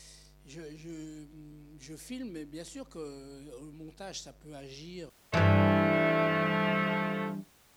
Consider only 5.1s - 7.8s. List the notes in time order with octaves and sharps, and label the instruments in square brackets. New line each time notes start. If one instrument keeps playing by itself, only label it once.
[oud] G2 E3 [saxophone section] F3 A3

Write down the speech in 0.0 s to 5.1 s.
je, je, filme, mais bien sûr que le montage, ça peut agir.